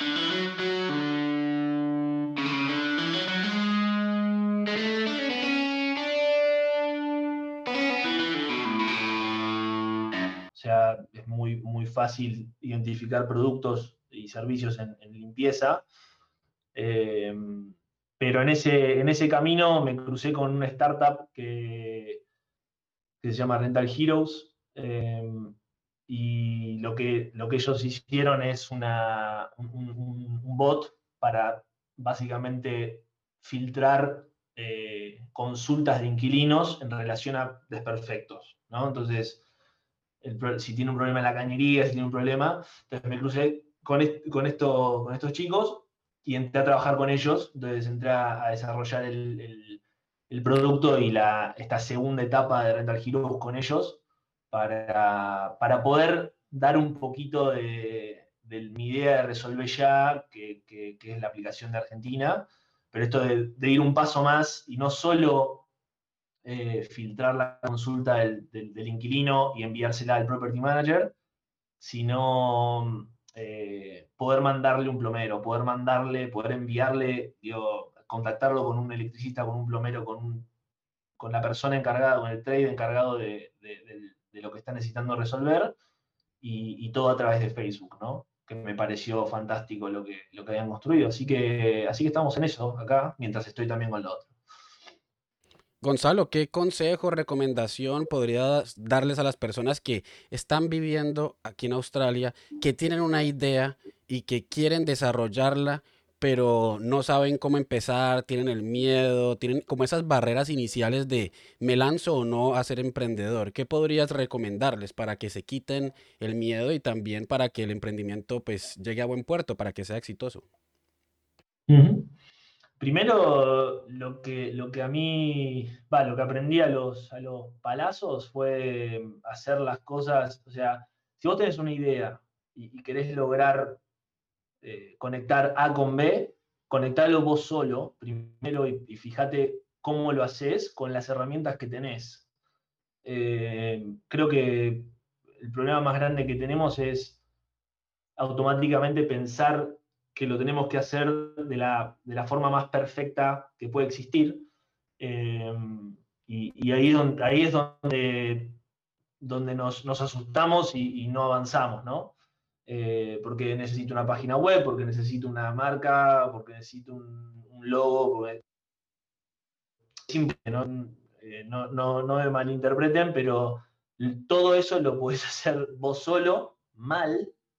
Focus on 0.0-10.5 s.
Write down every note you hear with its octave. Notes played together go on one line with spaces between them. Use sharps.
D3
E3
F#3
F#3
D3
C#3
D3
C#3
D3
E3
F#3
F#3
G#3
G#3
A3
D4
C#4
B3
C#4
D4
B3
C#4
B3
E3
E3
D3
B2
A2
A2
B2
A2
F#2